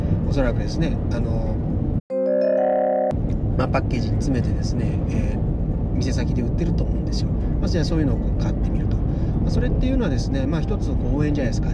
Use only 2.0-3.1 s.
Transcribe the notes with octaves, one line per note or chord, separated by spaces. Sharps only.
G3 C4 F#4 C5
D5
D#5
F#5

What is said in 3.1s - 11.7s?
まあ、パッケージに詰めてですね、えー店先で売ってると思うんですよ、まあ、じゃあそういうのをこう買ってみると、まあ、それっていうのはですね、まあ、一つこう応援じゃないですか。